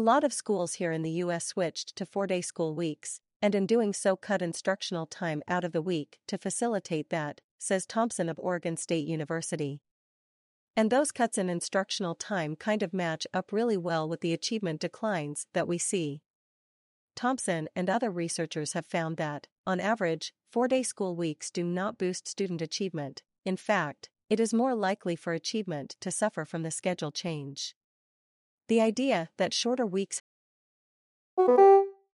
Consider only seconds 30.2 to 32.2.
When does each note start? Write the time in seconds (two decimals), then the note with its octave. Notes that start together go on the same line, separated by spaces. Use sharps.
31.38 F#4
31.48 B3
31.57 G4